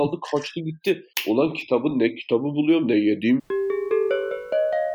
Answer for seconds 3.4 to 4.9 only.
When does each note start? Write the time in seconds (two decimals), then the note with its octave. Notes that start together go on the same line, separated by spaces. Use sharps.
3.50 G4
3.70 G#4
3.91 G4 A4
4.11 B4 C#5
4.31 B4 C#5
4.52 C#5 D#5
4.72 D#5 F5